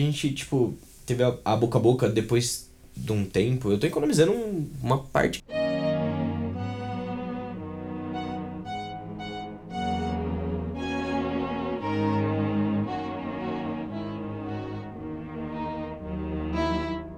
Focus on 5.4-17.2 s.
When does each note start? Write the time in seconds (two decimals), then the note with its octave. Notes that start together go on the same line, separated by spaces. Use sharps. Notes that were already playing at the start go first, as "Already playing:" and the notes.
5.51 F#2 D#3 A#3 C#4 D#5
6.56 G#2 F#3 B3 F#5
7.62 F#2 D#3 F#3 B3
8.14 F#5
8.67 G#1 G#2 E3 F#5
9.19 F#5
9.72 E2 C#3 F#3 A#3 F#5
10.77 E2 B2 A#3 C#4 G#5
11.82 G#2 D#3 G#3 C#4 A#4
12.88 F#2 D#3 A#3 C#4 F#4
13.40 F#4
13.92 G#1 G#2 D#3 G#3 C#4 E4
14.45 F#4
14.97 E2 D#3 A#3
15.50 D#4
16.03 D#2 D#3 F#3
16.56 E4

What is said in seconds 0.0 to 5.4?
gente, tipo, teve a, a boca a boca depois de um tempo, eu tô economizando um, uma parte